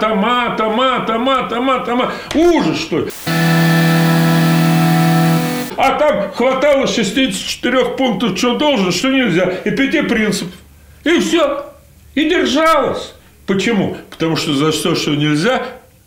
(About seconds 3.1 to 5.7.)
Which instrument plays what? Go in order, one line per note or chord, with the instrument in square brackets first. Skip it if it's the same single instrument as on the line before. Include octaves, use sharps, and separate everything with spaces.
[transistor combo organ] E3 [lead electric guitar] B3 D4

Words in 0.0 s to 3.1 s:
тома, тома, тома, тома, тома. Ужас, что ли.